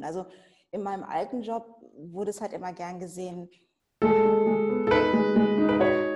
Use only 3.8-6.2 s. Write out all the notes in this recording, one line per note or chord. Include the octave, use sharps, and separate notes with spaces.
G#3 A4
G#3
G#3
B3
A4
D#4 B4
G#3
G#3
D#4
B4
F#4 C#5